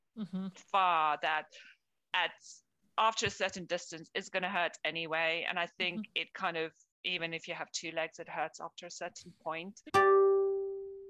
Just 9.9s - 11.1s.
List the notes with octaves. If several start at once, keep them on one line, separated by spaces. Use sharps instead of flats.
G4 D5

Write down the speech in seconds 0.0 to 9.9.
mm-hmm. far that at after a certain distance it's going to hurt anyway and i think mm-hmm. it kind of even if you have two legs it hurts after a certain point